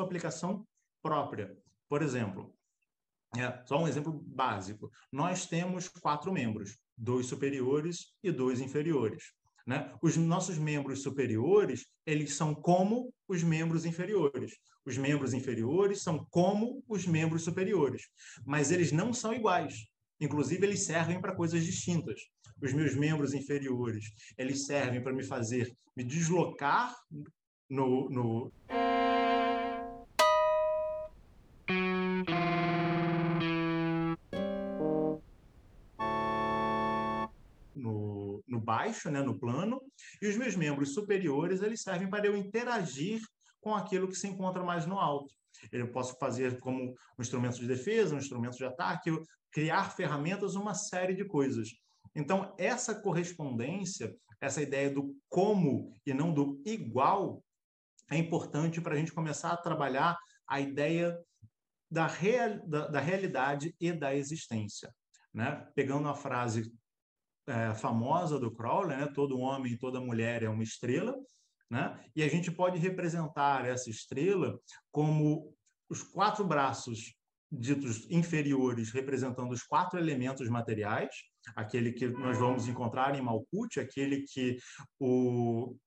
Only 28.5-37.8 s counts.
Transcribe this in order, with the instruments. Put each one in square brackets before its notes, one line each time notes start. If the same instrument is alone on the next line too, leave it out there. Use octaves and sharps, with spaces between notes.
[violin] A#3 C4
[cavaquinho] D#5 B5
[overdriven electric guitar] F#3
E3 F4
E3
[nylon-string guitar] G3 C4 C#5
[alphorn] D#3
[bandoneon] D2 A2 A3 A5 C#6